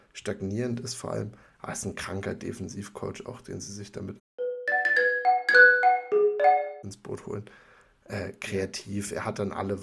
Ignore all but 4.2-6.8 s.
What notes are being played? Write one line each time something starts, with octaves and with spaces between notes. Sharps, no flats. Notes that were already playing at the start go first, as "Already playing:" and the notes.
B4
D5 F#5 A6
A6
B4 G#6
F#5
G#6
B4 F#6
F#5
G#4
D5 F#5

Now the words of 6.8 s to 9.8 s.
ins Boot holen äh, kreativ. Er hat dann alle